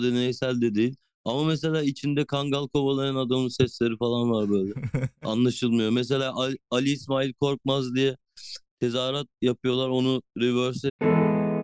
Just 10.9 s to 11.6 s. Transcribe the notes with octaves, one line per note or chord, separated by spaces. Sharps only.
E3 G#3 B3 A4